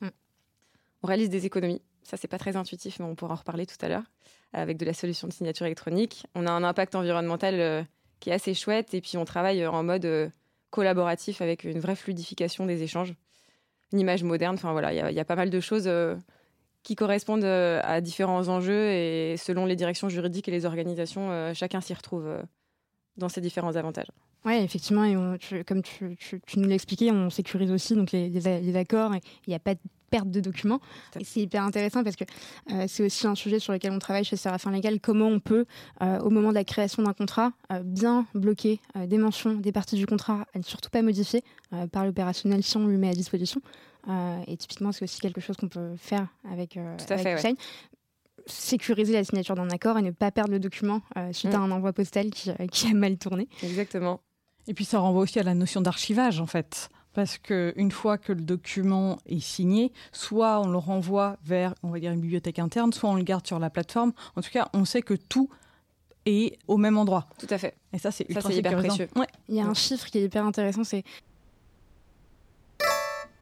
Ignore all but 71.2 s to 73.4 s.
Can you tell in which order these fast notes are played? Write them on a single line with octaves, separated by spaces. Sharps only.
D5 E5 C#5 A5